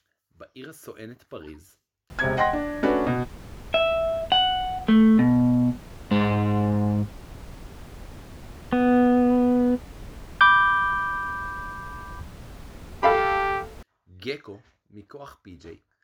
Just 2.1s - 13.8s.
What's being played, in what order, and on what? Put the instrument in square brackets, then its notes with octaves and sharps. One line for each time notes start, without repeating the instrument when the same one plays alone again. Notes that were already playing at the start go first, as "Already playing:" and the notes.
[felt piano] E1 C3 G#6
D#5 F#5 G5 C6 A#6
D4
A3 C#4 D4 F#4 B4
B2
[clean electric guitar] E5
F#5
A3
B2
[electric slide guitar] G#2 G#3
[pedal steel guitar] B3
[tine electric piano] B5 D6 G6
[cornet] G4 [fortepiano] A4 F5 B5